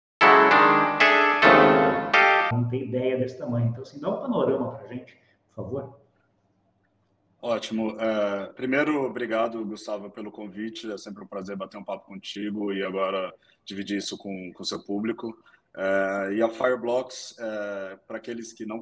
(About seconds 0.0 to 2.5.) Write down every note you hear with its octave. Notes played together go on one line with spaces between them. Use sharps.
C#3 F#3 G#3 E4 A4
D#3 G#3 D4
D4 G#4 A4 E5
G#1 D#2 C#3 F3 A3 A4
G4 A4 D#5 F5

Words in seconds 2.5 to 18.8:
não tem ideia desse tamanho. Então, assim, dá um panorama para a gente, por favor. Ótimo. É, primeiro, obrigado, Gustavo, pelo convite. É sempre um prazer bater um papo contigo e agora dividir isso com o seu público. É, e a Fireblocks, é, para aqueles que não